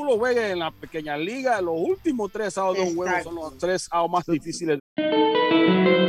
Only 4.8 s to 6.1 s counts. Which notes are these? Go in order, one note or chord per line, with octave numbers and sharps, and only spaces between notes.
D#4
A4
B4
E4
F#3
C5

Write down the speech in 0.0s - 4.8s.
lo juegues en la pequeña liga. Los últimos tres outs de un juego son los tres outs más difíciles